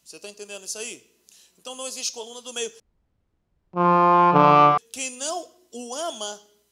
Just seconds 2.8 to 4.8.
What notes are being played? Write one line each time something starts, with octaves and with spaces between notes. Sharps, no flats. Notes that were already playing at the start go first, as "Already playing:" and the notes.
F3
D3